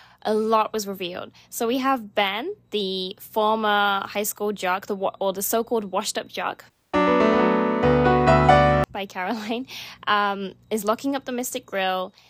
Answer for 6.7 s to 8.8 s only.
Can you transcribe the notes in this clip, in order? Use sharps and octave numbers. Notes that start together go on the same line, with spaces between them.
F#3 D4
B3
A3
B3
F#3
D2 B3
F#4 B4
D2 B4 E5
D5 F#5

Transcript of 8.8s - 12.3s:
by Caroline, um, is locking up the Mystic Grill.